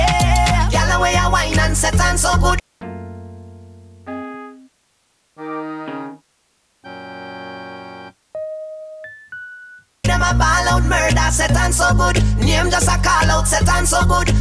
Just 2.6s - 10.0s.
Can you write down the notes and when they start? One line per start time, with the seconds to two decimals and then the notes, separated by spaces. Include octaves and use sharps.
2.81 F#2 A3 A#3 F4
4.07 C4 G#4 D#5
5.38 D#3 D#4 A#4 G5 D6
5.67 D#6
5.88 C#3
6.85 F#2 A#2 F#3 C#4 G5 G6
8.35 D#5
9.04 A6
9.32 F#6